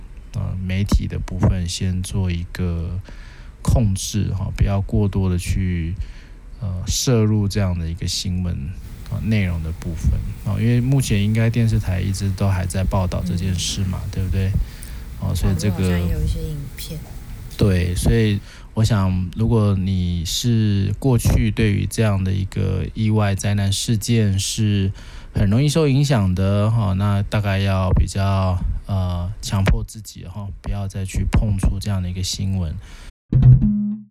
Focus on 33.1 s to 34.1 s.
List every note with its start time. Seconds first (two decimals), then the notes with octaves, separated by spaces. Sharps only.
33.33 C3
33.42 B2
33.52 E3
33.62 G#3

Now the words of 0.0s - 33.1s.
呃媒体的部分先做一个控制哈，不要过多的去呃摄入这样的一个新闻啊内容的部分。啊，因为目前应该电视台一直都还在报道这件事嘛，对不对？哦，所以这个有一些影片，对，所以。我想，如果你是过去对于这样的一个意外灾难事件是很容易受影响的哈，那大概要比较呃强迫自己哈，不要再去碰触这样的一个新闻，